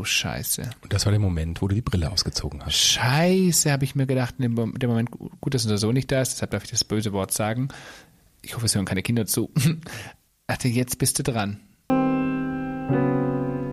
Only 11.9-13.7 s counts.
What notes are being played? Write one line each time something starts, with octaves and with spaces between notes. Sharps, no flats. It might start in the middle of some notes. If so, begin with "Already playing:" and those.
Already playing: D#3 G3 B3 C4
C#3 F#3 B3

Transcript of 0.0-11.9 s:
Scheiße. Und das war der Moment, wo du die Brille ausgezogen hast. Scheiße, habe ich mir gedacht, in dem Mom- dem Moment, gut, dass unser Sohn nicht da ist, deshalb darf ich das böse Wort sagen. Ich hoffe, es hören keine Kinder zu. dachte, jetzt bist du dran.